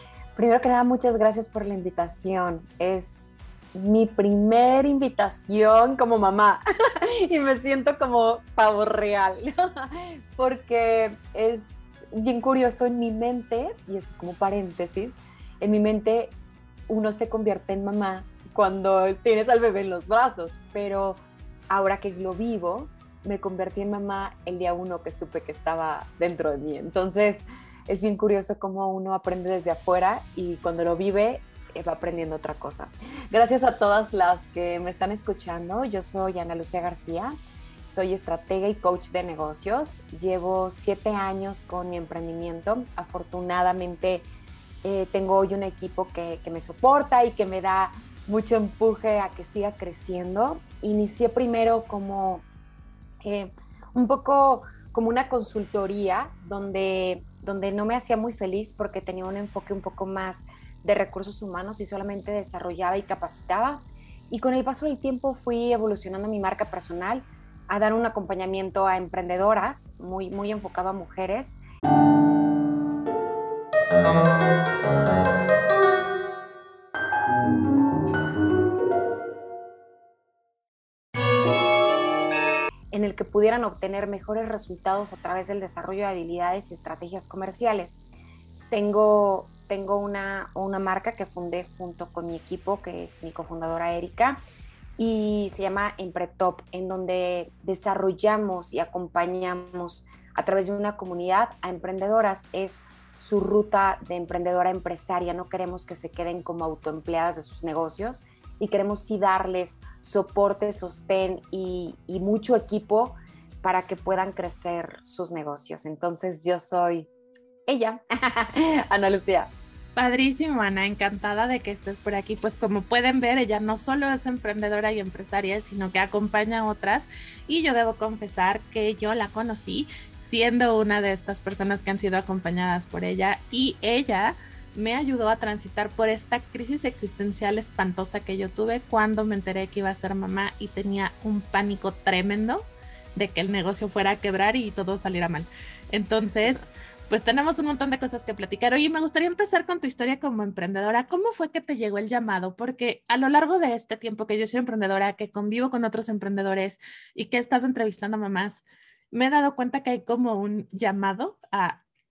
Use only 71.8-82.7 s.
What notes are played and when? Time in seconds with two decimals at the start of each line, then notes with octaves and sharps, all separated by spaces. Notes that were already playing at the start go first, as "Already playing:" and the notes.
71.83 A1 D3 D4 F#5 G5
73.06 A4 F5
73.73 D#5
73.91 F2
74.05 E3
74.25 C5
74.41 F#4
74.66 A#4
74.84 C#2
75.07 F#2
75.25 C5
75.49 D#5
75.70 G4
75.83 F#4
76.95 G6
77.12 G#5
77.27 B2
77.43 G#2
77.64 C#4
77.77 A5
77.92 D#2
78.14 F#6
78.35 G#2
78.49 F#4
78.78 A#4
78.91 F5
81.14 A#2 B3 C#5 D6 G#6 C#7
81.45 G#3 F4 C#6 E6
81.87 D#3 D5
82.31 D#4 A4 G#6 D#7 E7